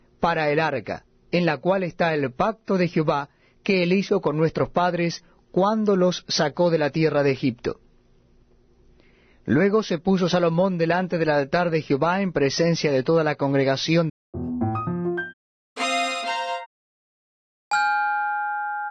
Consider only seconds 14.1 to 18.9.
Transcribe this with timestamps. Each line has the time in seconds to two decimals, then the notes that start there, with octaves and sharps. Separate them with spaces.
14.34 E1
14.47 E2
14.61 A2
14.75 D#6
14.87 F3
15.05 F4
15.17 G6
15.77 C4 F5 D#6
16.24 C5 F5 A#5
17.71 G#5 F6 G6